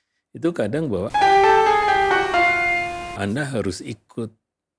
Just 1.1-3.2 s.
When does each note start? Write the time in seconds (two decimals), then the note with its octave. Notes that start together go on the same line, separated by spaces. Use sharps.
1.14 G#5
1.21 G4 G5
1.43 A4 A5
1.66 G#4 G#5
1.82 G#5
1.88 G4 G5
2.11 F#4 F#5
2.34 F4 F5